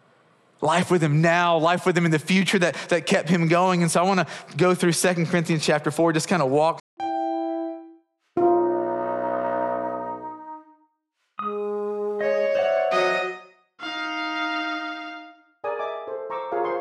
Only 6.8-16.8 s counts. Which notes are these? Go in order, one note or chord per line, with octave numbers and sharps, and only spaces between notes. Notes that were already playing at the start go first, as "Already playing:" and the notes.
E4 G5
B1 D#4 F4
G#3 D#6
C#5 D#5
C5 D5 E5 F#5
F#3 D#5
D#4 F5
G#4 A#4 D5 G#5 D#6
D#5 E5 G#5 D6
A4 C5
C5 A#5 C#6 D6 E6
F4 G#4 A#4 C#5 F5
C5 C#5 F5 G#5 C6 C#6